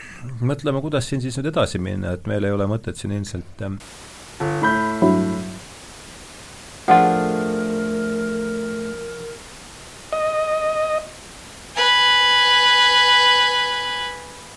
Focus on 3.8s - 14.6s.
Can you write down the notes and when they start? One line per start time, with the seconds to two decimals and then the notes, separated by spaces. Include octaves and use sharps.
4.40 G1
4.62 A2 B5 G6
5.02 G2 F#3 E4
6.88 A2 F3 A3 D4 F4 G#4 A#4 F#5
10.13 D#5
11.76 B4 G#5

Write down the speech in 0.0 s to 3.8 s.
mõtleme, kuidas siin siis nüüd edasi minna, et meil ei ole mõtet siin ilmselt ähm,